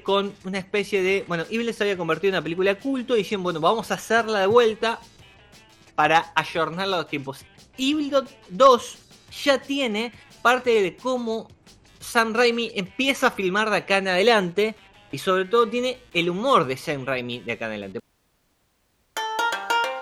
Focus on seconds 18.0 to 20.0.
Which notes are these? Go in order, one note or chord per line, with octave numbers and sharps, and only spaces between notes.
A4
A#4
G3
A#4
C4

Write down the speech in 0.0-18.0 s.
con una especie de. Bueno, Evil Dead se había convertido en una película culto y dicen, bueno, vamos a hacerla de vuelta para ayornarla a los tiempos. Evil Dead 2 ya tiene parte de cómo Sam Raimi empieza a filmar de acá en adelante. Y sobre todo tiene el humor de Sam Raimi de acá en adelante.